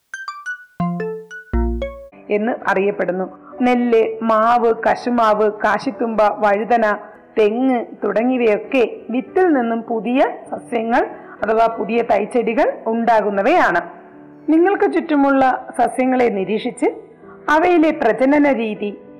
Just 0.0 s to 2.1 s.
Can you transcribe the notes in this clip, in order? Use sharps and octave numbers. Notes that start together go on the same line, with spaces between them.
G6
D6
F#6
F3
A4
F#6
A#1
C#5